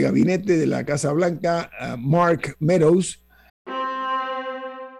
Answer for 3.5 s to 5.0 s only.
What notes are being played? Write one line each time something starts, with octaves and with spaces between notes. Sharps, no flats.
C4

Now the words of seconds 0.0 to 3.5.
gabinete de la Casa Blanca, eh, Mark Meadows,